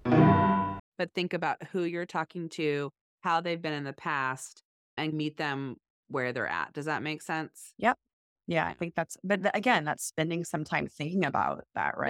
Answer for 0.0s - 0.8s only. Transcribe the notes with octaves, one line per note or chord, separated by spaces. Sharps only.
B2
D#3
G2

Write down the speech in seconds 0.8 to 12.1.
but think about who you're talking to, how they've been in the past, and meet them where they're at. Does that make sense? Yep. Yeah, I think that's, but again, that's spending some time thinking about that, right?